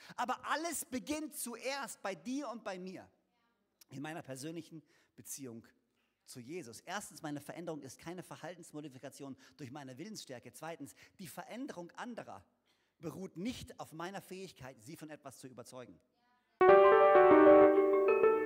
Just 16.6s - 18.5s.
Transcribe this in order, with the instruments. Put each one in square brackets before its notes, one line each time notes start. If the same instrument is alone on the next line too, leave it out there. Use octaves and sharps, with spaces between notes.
[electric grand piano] F#4
[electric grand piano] G4 [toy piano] D5
[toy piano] C6
[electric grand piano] A4
[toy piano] D5
[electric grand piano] F#4 [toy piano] D5
[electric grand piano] D#4 [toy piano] G4
[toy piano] D5
G4
G4
G4
[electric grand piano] A4 [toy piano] A#4
[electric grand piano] A4 [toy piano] A#4